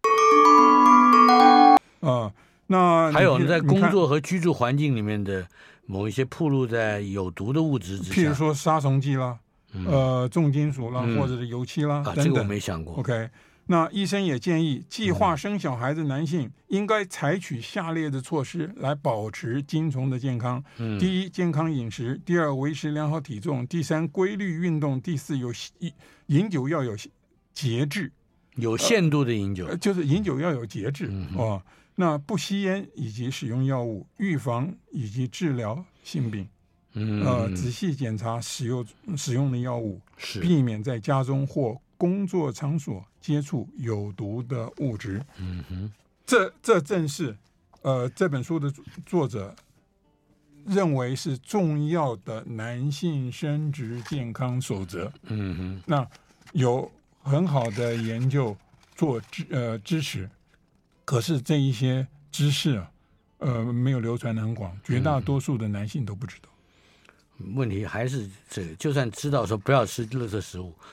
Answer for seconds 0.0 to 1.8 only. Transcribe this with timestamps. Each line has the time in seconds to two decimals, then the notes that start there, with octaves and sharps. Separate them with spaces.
0.04 A4 C#6
0.18 D6
0.31 D4 C#6
0.45 B5
0.58 B3 B5
0.86 B3 D6
1.13 A4 C#6
1.29 F#5
1.40 D4 G5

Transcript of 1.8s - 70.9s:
啊、呃，那还有在工作和居住环境里面的某一些暴露在有毒的物质之下，譬如说杀虫剂啦，嗯、呃，重金属啦，嗯、或者是油漆啦，啊，等等这个我没想过。OK，那医生也建议，计划生小孩的男性应该采取下列的措施来保持精虫的健康：嗯、第一，健康饮食；第二，维持良好体重；第三，规律运动；第四，有饮酒要有节制。有限度的饮酒，呃，就是饮酒要有节制，嗯、哦。那不吸烟以及使用药物，预防以及治疗性病，嗯，呃，仔细检查使用使用的药物，是。避免在家中或工作场所接触有毒的物质。嗯哼，这这正是呃这本书的作者认为是重要的男性生殖健康守则。嗯哼，那有。很好的研究做支呃支持，可是这一些知识啊，呃没有流传的很广，绝大多数的男性都不知道。嗯、问题还是这个，就算知道说不要吃垃圾食物，